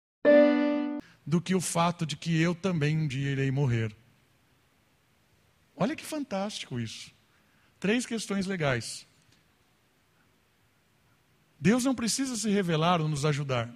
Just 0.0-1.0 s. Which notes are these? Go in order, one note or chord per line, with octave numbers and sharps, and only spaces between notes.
B3 D4 D5